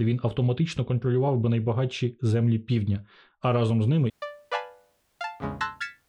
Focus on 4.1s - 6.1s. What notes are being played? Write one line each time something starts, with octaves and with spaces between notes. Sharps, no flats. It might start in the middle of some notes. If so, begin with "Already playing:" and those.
D5
B4 D5 F5 G#5 A5 B5
F5 A5
A#1 E2 C#3 G#3
A5 C6 E6 F#6 G#6 A#6
F6 G#6 A6 B6 C#7 E7